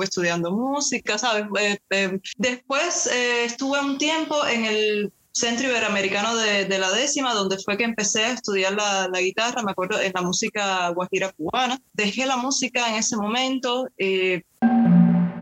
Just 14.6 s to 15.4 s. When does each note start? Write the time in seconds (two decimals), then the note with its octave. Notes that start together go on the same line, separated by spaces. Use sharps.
14.62 A#3
14.85 F3
15.08 F3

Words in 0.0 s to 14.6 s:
estudiando música, ¿sabes? Eh, después estuve un tiempo en el Centro Iberoamericano de, de, la décima, donde fue que empecé a estudiar la, la, guitarra, me acuerdo, en la música guajira cubana. Dejé la música en ese momento, eh,